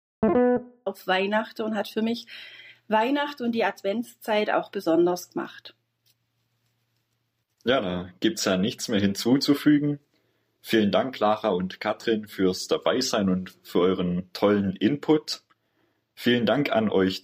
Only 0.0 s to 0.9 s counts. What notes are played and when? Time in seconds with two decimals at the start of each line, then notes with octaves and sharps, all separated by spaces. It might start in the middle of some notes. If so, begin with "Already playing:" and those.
0.23 A3
0.29 F4
0.35 B3